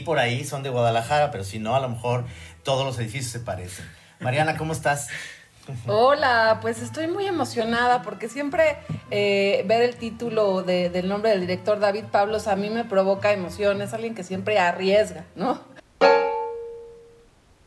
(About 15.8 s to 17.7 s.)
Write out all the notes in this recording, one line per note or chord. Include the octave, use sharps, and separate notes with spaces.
A#4 C#5 G#5 A5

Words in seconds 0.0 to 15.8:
por ahí son de Guadalajara, pero si no, a lo mejor todos los edificios se parecen. Mariana, ¿cómo estás? Hola, pues estoy muy emocionada porque siempre eh, ver el título del nombre del director David Pablos a mí me provoca emoción. Es alguien que siempre arriesga, ¿no?